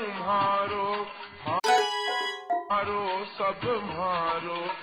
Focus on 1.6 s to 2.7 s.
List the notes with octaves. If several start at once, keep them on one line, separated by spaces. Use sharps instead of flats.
A4 B4 F#5 B5 G#6
G#4 G#5
C5 F#5 C6
G4 C#6
F4 F5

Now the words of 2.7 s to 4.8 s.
सब मारो,